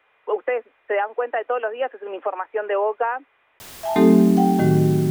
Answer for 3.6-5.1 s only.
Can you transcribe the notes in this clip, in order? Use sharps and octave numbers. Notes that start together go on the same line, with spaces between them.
E5 G#5 A5
F#3 A3 C4 D#4 G4 A4
F#5 G5
A2 D#3 F#4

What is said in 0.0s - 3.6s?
ustedes se dan cuenta de todos los días es una información de boca